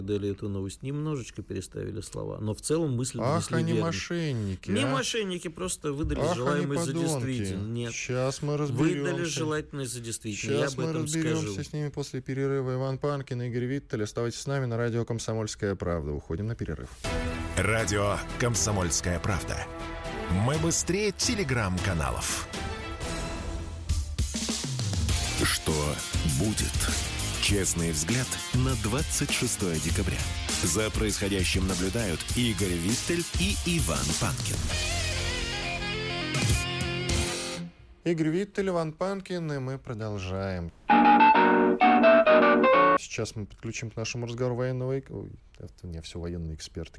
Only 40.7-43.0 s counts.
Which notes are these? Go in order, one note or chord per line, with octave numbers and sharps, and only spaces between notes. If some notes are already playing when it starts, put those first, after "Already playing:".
B2 F#3 A#3 D4 G#5
G#5
A5
B2 F#3 A#3 D4 A#5
B2 F#3 A#3 D4 F#5
E5
B2 F#3 A#3 D4 D#5
D5
C5
D3 F3 C#5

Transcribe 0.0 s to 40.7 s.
дали эту новость, немножечко переставили слова. Но в целом мысли Ах, они верно. мошенники. Не а? мошенники, просто выдали Ах, желаемое за действительное. Нет. Сейчас мы разберемся. Выдали желательное за действительное. Сейчас Я об этом мы разберемся скажу. с ними после перерыва. Иван Панкин, Игорь Виттель. Оставайтесь с нами на радио «Комсомольская правда». Уходим на перерыв. Радио «Комсомольская правда». Мы быстрее телеграм-каналов. Что будет? Честный взгляд на 26 декабря. За происходящим наблюдают Игорь Виттель и Иван Панкин. Игорь Виттель, Иван Панкин, и мы продолжаем.